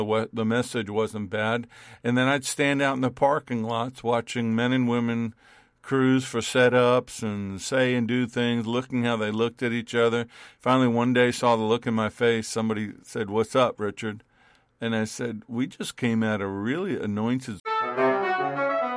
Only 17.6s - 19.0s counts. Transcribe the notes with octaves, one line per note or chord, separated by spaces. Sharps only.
A4
B2
C3
G3
F#4
C#3
C#4
E5
B3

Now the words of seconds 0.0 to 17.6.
The the message wasn't bad, and then I'd stand out in the parking lots watching men and women crews for setups and say and do things, looking how they looked at each other. Finally, one day saw the look in my face. Somebody said, What's up, Richard? And I said, We just came at a really anointed